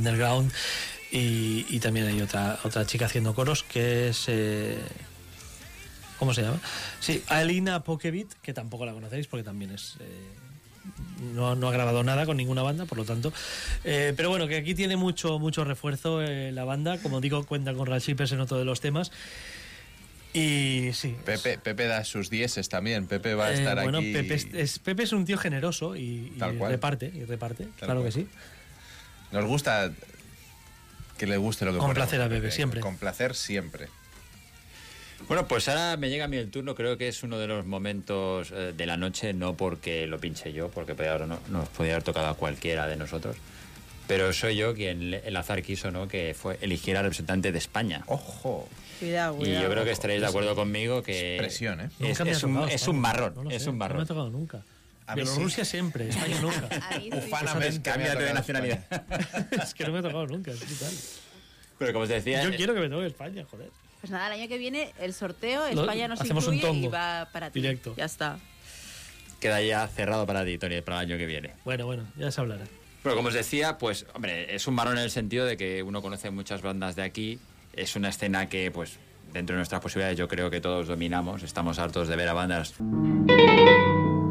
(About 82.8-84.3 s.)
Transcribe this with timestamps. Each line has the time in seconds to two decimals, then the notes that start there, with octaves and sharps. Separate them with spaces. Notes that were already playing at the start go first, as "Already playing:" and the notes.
Already playing: A2
82.92 D#3
83.11 G2
83.29 F#3 B4
83.39 A#4
83.47 G1 A4
83.57 A#4
83.66 F#3 B4
83.85 D#3
84.04 A3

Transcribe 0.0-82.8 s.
underground. Y, y también hay otra otra chica haciendo coros que es eh, ¿cómo se llama? Sí, Alina Pokevit, que tampoco la conocéis porque también es eh, no, no ha grabado nada con ninguna banda, por lo tanto. Eh, pero bueno, que aquí tiene mucho, mucho refuerzo eh, la banda. Como digo, cuenta con Ralph Shippers en otro de los temas. Y sí. Pepe, Pepe da sus dieces también. Pepe va a eh, estar bueno, aquí. Pepe es, es- Pepe es un tío generoso y, y Tal cual. reparte, y reparte, Tal claro cual. que sí. Nos gusta que le guste lo que Complacer a Pepe, siempre. Complacer siempre. Bueno, pues ahora me llega a mí el turno, creo que es uno de los momentos eh, de la noche, no porque lo pinche yo, porque podía haber- no, nos podía haber tocado a cualquiera de nosotros, pero soy yo quien el azar quiso, ¿no? Que fue eligiera al representante de España. ¡Ojo! Cuidado, Y cuidado. yo creo que estaréis de acuerdo conmigo que Presión, ¿eh? es, es un, es un marrón, No lo es sé, un No me marrón. ha tocado nunca. A Bielorrusia sí. siempre, España nunca. Ufanamente. Cámbiate de nacionalidad. Es que no me ha tocado nunca, es brutal. Pero como os decía, Yo eh, quiero que me toque España, joder. Pues nada, el año que viene el sorteo, España nos hacemos un incluye y tongo. va para ti. Directo. Ya está. queda ya cerrado para ti, Tony, para el año que viene. Bueno, bueno, ya se hablará. Pero como os decía, pues, hombre, es un marrón en el sentido de que uno conoce muchas bandas de aquí. Es una escena que, pues, dentro de nuestras posibilidades, yo creo que todos dominamos. Estamos hartos de ver a bandas